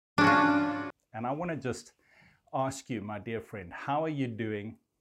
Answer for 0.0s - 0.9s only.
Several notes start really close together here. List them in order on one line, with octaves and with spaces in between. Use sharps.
D4 C#4 F#4 F4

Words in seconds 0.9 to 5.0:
And I want to just ask you, my dear friend, how are you doing